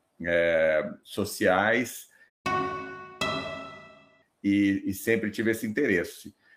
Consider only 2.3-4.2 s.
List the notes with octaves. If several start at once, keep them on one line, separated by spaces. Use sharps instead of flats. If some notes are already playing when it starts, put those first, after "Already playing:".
F#4
E5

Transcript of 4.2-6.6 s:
e, e, sempre tive esse interesse.